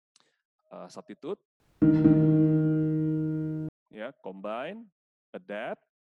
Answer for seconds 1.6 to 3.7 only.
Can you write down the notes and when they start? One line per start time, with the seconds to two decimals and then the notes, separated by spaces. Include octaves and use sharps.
1.82 D#3
2.04 D#3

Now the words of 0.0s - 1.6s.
uh, substitute